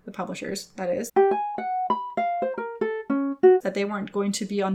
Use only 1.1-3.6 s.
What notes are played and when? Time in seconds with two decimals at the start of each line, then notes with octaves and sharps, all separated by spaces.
1.16 G4
1.31 G#5
1.58 F#5
1.90 B5
2.17 F5
2.42 C5
2.58 A#4
2.81 A4
3.10 C#4
3.43 F#4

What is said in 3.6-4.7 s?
that they weren't going to be on